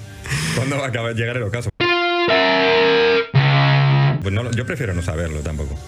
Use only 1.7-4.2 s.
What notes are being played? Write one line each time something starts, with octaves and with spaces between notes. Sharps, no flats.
F4
A#4 E5
C#2